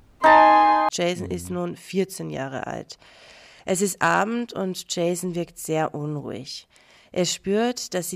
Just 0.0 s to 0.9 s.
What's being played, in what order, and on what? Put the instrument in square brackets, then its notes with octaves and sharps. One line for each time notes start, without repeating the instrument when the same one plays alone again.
[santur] D#4 A5 [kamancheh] G#5 C6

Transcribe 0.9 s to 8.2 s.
Jason ist nun 14 Jahre alt. Es ist Abend und Jason wirkt sehr unruhig. Er spürt, dass sie